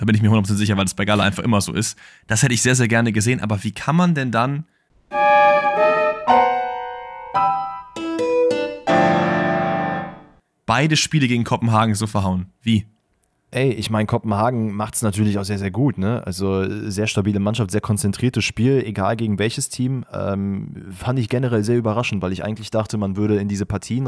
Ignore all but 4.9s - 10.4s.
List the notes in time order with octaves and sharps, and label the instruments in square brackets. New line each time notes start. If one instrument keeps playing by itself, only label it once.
[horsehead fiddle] D5 G#5
A4 D#5
[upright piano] B4 C5 F#5 A5 A#5 C6
G5 B5 D#6 E6
[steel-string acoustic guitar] E4
B4
D4
[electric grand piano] G1 A2 F3 D4 E5 G5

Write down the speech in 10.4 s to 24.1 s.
beide Spiele gegen Kopenhagen so verhauen. Wie? Ey, ich meine, Kopenhagen macht es natürlich auch sehr, sehr gut. Ne? Also sehr stabile Mannschaft, sehr konzentriertes Spiel, egal gegen welches Team. Ähm, fand ich generell sehr überraschend, weil ich eigentlich dachte, man würde in diese Partien